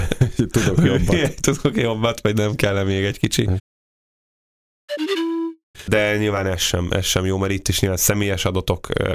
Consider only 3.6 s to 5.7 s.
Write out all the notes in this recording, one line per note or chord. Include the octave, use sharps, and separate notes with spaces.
D5
D#4
G4
E4